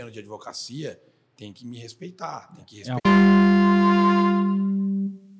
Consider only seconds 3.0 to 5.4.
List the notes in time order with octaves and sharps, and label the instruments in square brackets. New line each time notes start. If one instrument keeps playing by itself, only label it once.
[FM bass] G3 [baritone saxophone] F4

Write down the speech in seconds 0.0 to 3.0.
anos de advocacia tem que me respeitar, tem que respeitar.